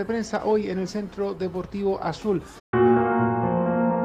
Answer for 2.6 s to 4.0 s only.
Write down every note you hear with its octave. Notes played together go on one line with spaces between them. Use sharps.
A#2 F#4
A#3
A#2
F3
A#3
A#3